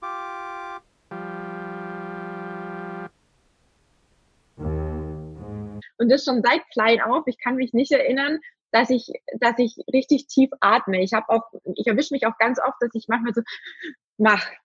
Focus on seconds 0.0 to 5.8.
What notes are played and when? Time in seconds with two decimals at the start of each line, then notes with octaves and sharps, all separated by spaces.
0.02 F4 G4 D6
1.11 F3 G3
4.60 D#2
5.37 G#2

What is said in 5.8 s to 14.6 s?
und das schon seit klein auf. Ich kann mich nicht erinnern, dass ich, dass ich richtig tief atme. Ich habe auch, ich erwische mich auch ganz oft, dass ich manchmal so mach,